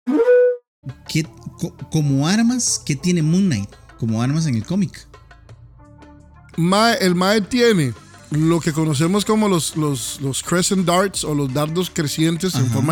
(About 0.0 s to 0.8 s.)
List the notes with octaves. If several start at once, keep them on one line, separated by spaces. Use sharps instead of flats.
B3
D#4
A#4
B4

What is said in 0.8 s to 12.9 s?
¿qué, como armas, ¿qué tiene Moon Knight? Como armas en el cómic. Mae, el Mae tiene lo que conocemos como los, los, los crescent darts o los dardos crecientes en forma